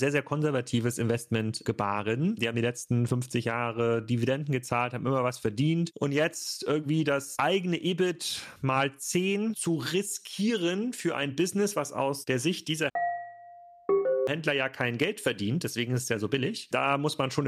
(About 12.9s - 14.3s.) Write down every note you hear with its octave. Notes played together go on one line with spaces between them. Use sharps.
F5
G4
C5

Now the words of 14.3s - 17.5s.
Händler ja kein Geld verdient, deswegen ist es ja so billig, da muss man schon